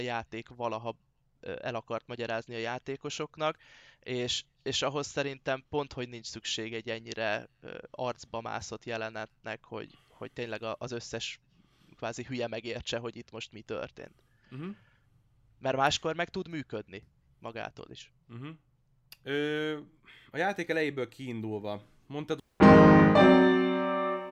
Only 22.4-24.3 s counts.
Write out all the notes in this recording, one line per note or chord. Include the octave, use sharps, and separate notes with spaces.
G#1 F2 D#3 G#3 C6
F#3 C4 D5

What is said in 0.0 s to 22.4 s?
játék valaha el akart magyarázni a játékosoknak, és, és ahhoz szerintem pont, hogy nincs szükség egy ennyire arcba mászott jelenetnek, hogy, hogy tényleg az összes kvázi hülye megértse, hogy itt most mi történt. Uh-huh. Mert máskor meg tud működni magától is. Uh-huh. Ö, a játék elejéből kiindulva, mondtad